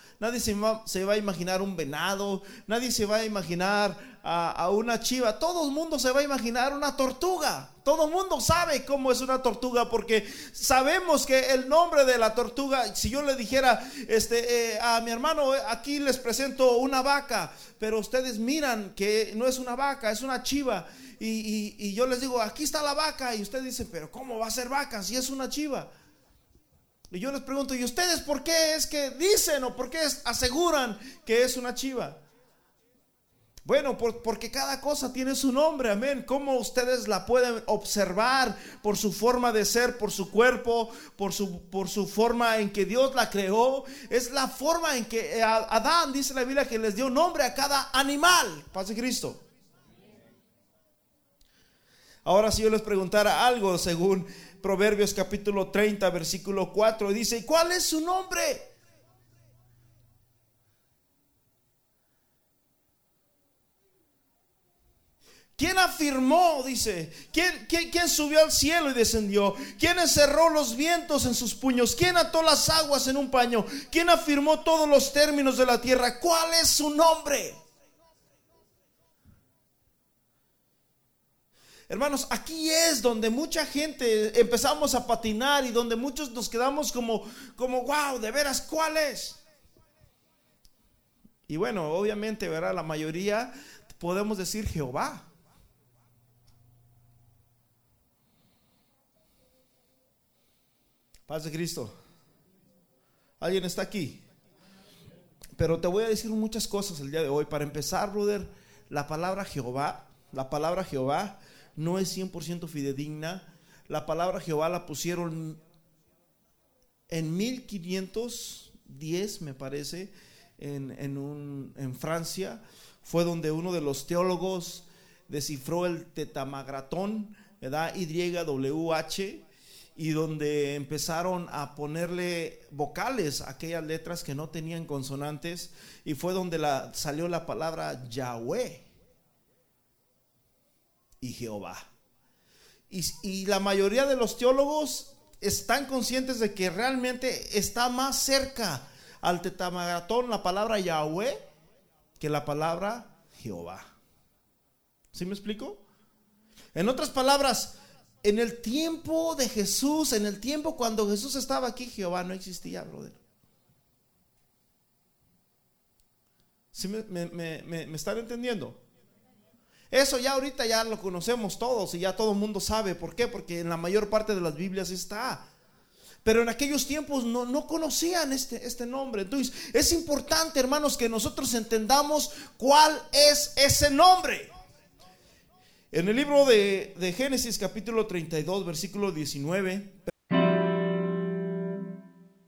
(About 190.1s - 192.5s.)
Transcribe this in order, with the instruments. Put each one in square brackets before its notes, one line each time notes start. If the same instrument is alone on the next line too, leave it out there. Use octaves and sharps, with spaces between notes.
[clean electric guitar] F3 G3 C4 D4 E4 F#4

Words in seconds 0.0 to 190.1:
nadie se va, se va, a imaginar un venado, nadie se va a imaginar a, una chiva, todo el mundo se va a imaginar una tortuga. Todo el mundo sabe cómo es una tortuga porque sabemos que el nombre de la tortuga, si yo le dijera este, eh, a mi hermano, eh, aquí les presento una vaca, pero ustedes miran que no es una vaca, es una chiva. Y, y yo les digo, aquí está la vaca. Y ustedes dicen, pero ¿cómo va a ser vaca si es una chiva? Y yo les pregunto, ¿y ustedes por qué es que dicen o por qué aseguran que es una chiva? Bueno, porque cada cosa tiene su nombre, amén. ¿Cómo ustedes la pueden observar por su forma de ser, por su cuerpo, por su, por su forma en que Dios la creó? Es la forma en que eh, Adán, dice la Biblia, que les dio nombre a cada animal. Paz de Cristo. Ahora si yo les preguntara algo según Proverbios capítulo 30, versículo 4. Dice, ¿cuál es su nombre? ¿Quién afirmó? Dice. ¿Quién, quién, subió al cielo y descendió? ¿Quién encerró los vientos en sus puños? ¿Quién ató las aguas en un paño? ¿Quién afirmó todos los términos de la tierra? ¿Cuál es su nombre? Hermanos, aquí es donde mucha gente empezamos a patinar y donde muchos nos quedamos como, como, wow, de veras, ¿cuál es? Y bueno, obviamente, ¿verdad? La mayoría podemos decir Jehová. Paz de Cristo. ¿Alguien está aquí? Pero te voy a decir muchas cosas el día de hoy. Para empezar, brother, la palabra Jehová, la palabra Jehová no es 100% fidedigna. La palabra Jehová la pusieron en 1510, me parece, en, en, Francia. Fue donde uno de los teólogos descifró el tetamagratón, ¿verdad? YWH, y donde empezaron a ponerle vocales a aquellas letras que no tenían consonantes, y fue donde la, salió la palabra Yahweh y Jehová. Y, la mayoría de los teólogos están conscientes de que realmente está más cerca al tetamagatón la palabra Yahweh que la palabra Jehová. ¿Sí me explico? En otras palabras, en el tiempo de Jesús, en el tiempo cuando Jesús estaba aquí, Jehová no existía, brother. ¿Sí me, me, me están entendiendo? Eso ya ahorita ya lo conocemos todos y ya todo el mundo sabe. ¿Por qué? Porque en la mayor parte de las Biblias está. Pero en aquellos tiempos no, no conocían este, este nombre. Entonces es importante, hermanos, que nosotros entendamos cuál es ese nombre. En el libro de, de, Génesis capítulo 32, versículo 19,